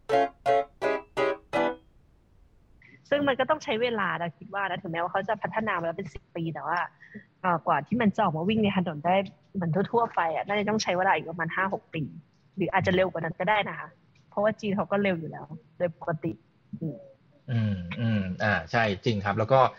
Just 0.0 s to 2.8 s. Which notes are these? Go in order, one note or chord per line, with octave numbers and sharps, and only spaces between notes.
A3 C#4 F4
A3 C#4 F4
G#3 C#4 E4 G4
G#3 C#4 E4 G4
E3 G3 B3 D4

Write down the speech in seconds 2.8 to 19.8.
ซึ่งมันก็ต้องใช้เวลาเราคิดว่านะถึงแม้ว่าเขาจะพัฒนามาแล้วเป็นสิบปีแต่ว่ากว่าที่มันจะออกมาวิ่งในถนนได้เหมือนทั่วๆไปอะน่าจะต้องใช้เวลาอีกประมาณห้าหกปีหรืออาจจะเร็วกว่านั้นก็ได้นะคะเพราะว่าจีนเขาก็เร็วอยู่แล้วโดยปกติอืมอืมอ่าใช่จริงครับ แล้วก็